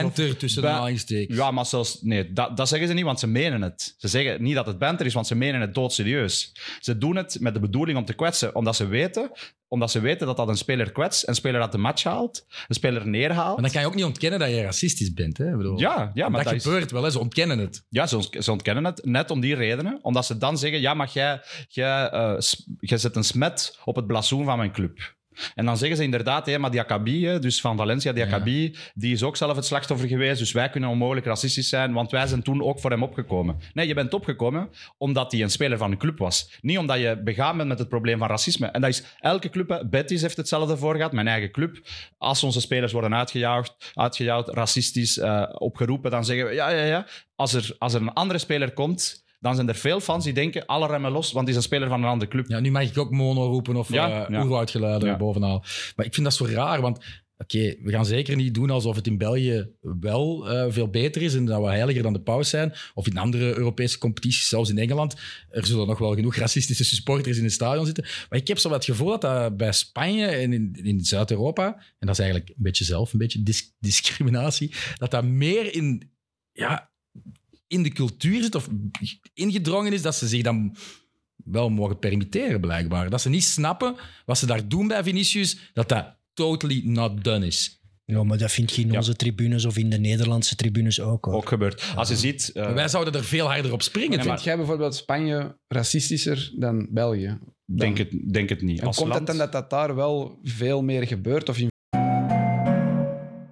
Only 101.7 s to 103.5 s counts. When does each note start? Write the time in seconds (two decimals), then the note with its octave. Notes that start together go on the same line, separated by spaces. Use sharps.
101.93 B2 G3 C4 F#5
102.29 B2 F#3 A3 F5
102.65 D3 F#3 A#3 C#5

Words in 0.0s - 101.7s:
Banter tussen Ba- aanhalingstekens. Ja, maar zelfs... Nee, dat, dat zeggen ze niet, want ze menen het. Ze zeggen niet dat het banter is, want ze menen het doodserieus. Ze doen het met de bedoeling om te kwetsen, omdat ze weten, omdat ze weten dat dat een speler kwetst, een speler uit de match haalt, een speler neerhaalt. Maar dan kan je ook niet ontkennen dat je racistisch bent. Hè? Ik bedoel, Ja, ja, maar dat, dat is- gebeurt wel, hè? ze ontkennen het. Ja, ze, ont- ze ontkennen het net om die redenen. Omdat ze dan zeggen, ja, maar jij, jij, eh, jij zet een smet op het blazoen van mijn club. En dan zeggen ze inderdaad, hé, maar Diakabi, dus van Valencia Diakabi, die is ook zelf het slachtoffer geweest, dus wij kunnen onmogelijk racistisch zijn, want wij zijn toen ook voor hem opgekomen. Nee, je bent opgekomen omdat hij een speler van een club was. Niet omdat je begaan bent met het probleem van racisme. En dat is elke club. Betis heeft hetzelfde voor gehad, mijn eigen club. Als onze spelers worden uitgejaagd, uitgejouwd racistisch eh, opgeroepen, dan zeggen we, ja, ja, ja. Als er, als er een andere speler komt, dan zijn er veel fans die denken, alle remmen los, want hij is een speler van een andere club. Ja, nu mag ik ook mono roepen of Ja, ja, ja. oerwoudgeluiden Ja. bovenal. Maar ik vind dat zo raar, want oké, we gaan zeker niet doen alsof het in België wel eh, veel beter is en dat we heiliger dan de paus zijn. Of in andere Europese competities, zelfs in Engeland. Er zullen nog wel genoeg racistische supporters in het stadion zitten. Maar ik heb zo het gevoel dat dat bij Spanje en in, in Zuid-Europa, en dat is eigenlijk een beetje zelf, een beetje dis- discriminatie, dat dat meer in, ja, in de cultuur zit of ingedrongen is dat ze zich dan wel mogen permitteren, blijkbaar. Dat ze niet snappen wat ze daar doen bij Vinicius, dat dat totally not done is. Ja, maar dat vind je in Ja. onze tribunes of in de Nederlandse tribunes ook. Hoor. Ook gebeurt. Als je ziet... eh, wij zouden er veel harder op springen. Toch? Vind jij bijvoorbeeld Spanje racistischer dan België? denk, het, denk het niet. En Als komt land, het dan dat dat daar wel veel meer gebeurt, of in